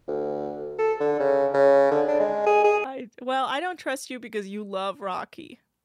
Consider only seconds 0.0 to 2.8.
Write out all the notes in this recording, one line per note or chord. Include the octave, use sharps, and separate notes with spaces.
D2
A4
D3
C#3
C#3
D3
D4
G#3
G#4
G#4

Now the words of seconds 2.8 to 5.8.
I, well, I don't trust you because you love Rocky.